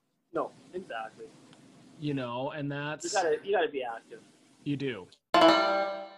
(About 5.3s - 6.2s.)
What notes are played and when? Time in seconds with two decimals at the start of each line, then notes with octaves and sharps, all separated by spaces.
5.34 F3
5.41 E3
5.48 G3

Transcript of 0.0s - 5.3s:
no, exactly. you know and that's You gotta you gotta be active. you do.